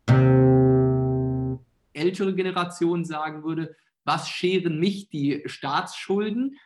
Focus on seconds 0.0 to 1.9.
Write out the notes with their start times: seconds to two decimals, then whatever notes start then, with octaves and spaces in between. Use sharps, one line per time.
0.08 D#2 C3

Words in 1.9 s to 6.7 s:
ältere Generation sagen würde, was scheren mich die Staatsschulden?